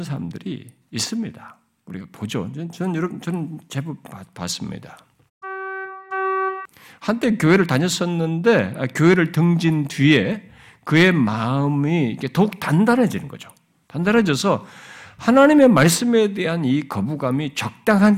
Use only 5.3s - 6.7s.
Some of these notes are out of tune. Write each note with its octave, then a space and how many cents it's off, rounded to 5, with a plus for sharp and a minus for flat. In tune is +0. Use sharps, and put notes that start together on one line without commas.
G4 -40
G4 -45